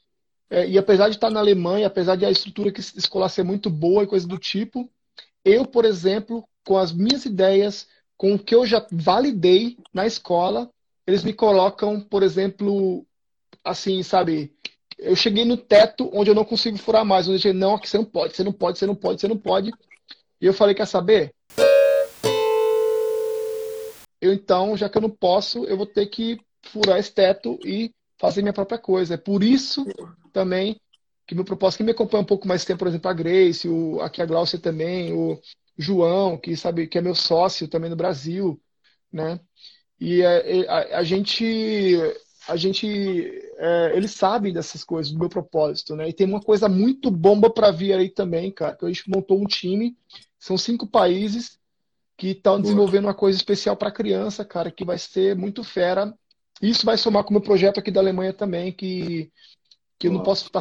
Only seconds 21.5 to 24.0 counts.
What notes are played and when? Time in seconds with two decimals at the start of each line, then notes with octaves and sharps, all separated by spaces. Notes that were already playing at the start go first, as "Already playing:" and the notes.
21.58 A#4 C5 C#5 D#5
22.24 A4 B4 C5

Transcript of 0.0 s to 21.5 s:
É, e apesar de estar na Alemanha, apesar de a estrutura escolar ser muito boa e coisa do tipo, eu, por exemplo, com as minhas ideias, com o que eu já validei na escola, eles me colocam, por exemplo, assim, sabe, eu cheguei no teto onde eu não consigo furar mais. Eu disse, não, aqui você não pode, você não pode, você não pode, você não pode. E eu falei, quer saber?